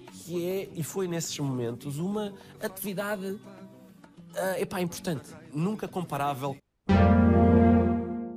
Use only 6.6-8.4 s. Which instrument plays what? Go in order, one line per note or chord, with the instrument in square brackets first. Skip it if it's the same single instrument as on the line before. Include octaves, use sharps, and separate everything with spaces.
[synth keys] F2 G3 [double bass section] G#2 F3 A#3